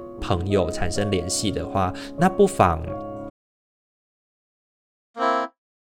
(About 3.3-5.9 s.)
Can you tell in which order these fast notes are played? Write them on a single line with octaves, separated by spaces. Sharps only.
A#3 C4 E4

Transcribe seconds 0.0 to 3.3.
朋友产生联系的话，那不妨